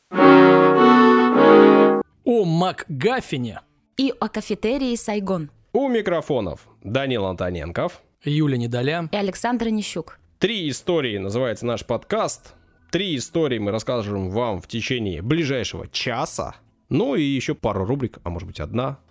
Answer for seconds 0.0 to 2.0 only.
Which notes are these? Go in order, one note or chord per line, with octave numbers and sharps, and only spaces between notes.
D#3 F#3 C#4
B3 F#4 A4
D#3 G#3 C#4 F#4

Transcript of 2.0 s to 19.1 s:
О МакГаффине. И о кафетерии Сайгон. у микрофонов Данил Антоненков. Юля Недоля. И Александр Нищук. «Три истории» называется наш подкаст. Три истории мы расскажем вам в течение ближайшего часа. Ну и еще пару рубрик, а может быть одна.